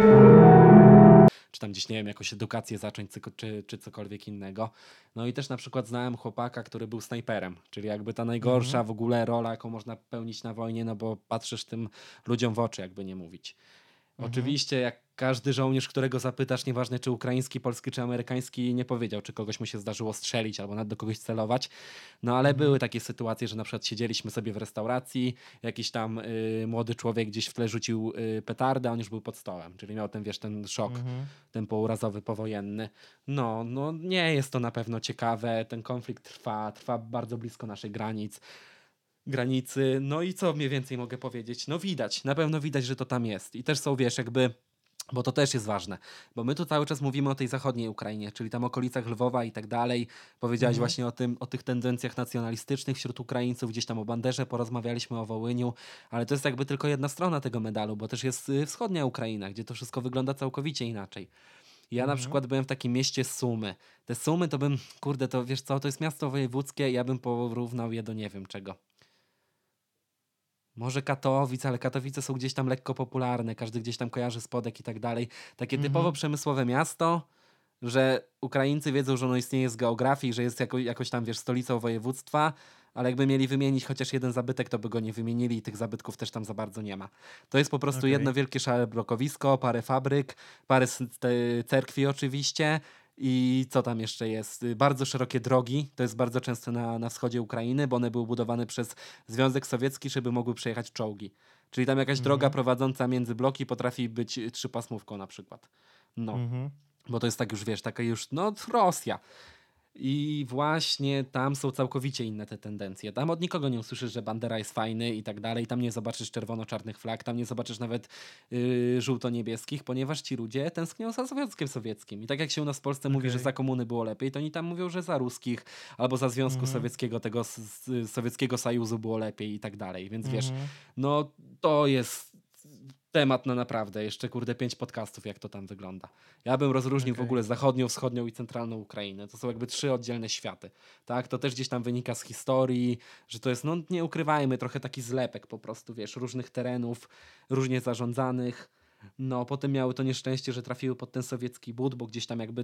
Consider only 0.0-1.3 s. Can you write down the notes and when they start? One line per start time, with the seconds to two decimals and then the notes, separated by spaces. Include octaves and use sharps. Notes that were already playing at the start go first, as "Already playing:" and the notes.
Already playing: G#3 A4
0.11 C3
0.17 A#4
0.29 E3
0.41 F#4
0.47 C#2
0.60 E4
0.66 G#3 F4
0.83 C3
0.90 F#4
1.01 E3 G4